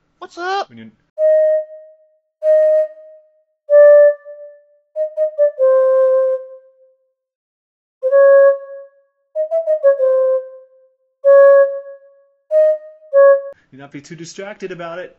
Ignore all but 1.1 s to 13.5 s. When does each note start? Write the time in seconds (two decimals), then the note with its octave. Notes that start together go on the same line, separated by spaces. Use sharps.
1.18 D#5
2.43 D#5
3.69 D5
4.96 D#5
5.17 D#5
5.38 D5
5.58 C5
8.02 C5
8.10 C#5
9.35 D#5
9.51 E5
9.66 D#5
9.83 C#5
9.98 C5
11.24 C#5
12.51 D#5
13.13 C#5